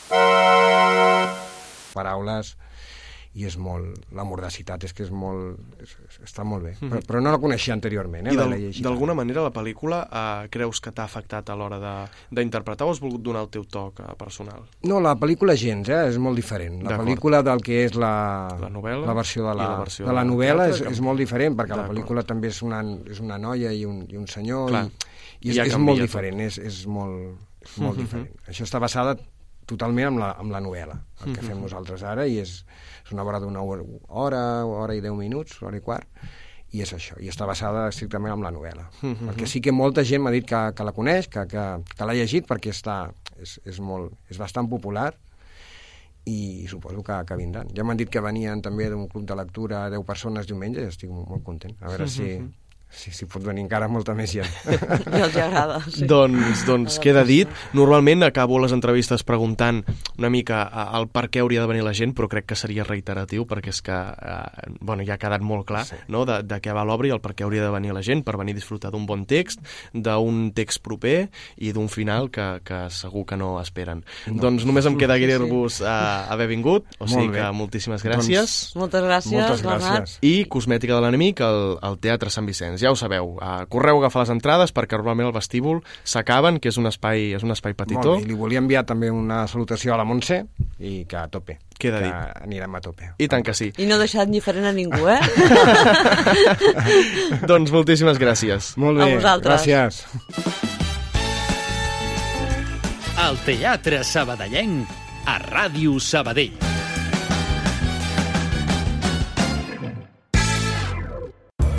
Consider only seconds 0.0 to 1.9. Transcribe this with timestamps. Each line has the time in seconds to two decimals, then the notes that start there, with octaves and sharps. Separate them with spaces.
0.12 F#3 A#4 E5 F#5 C6 E6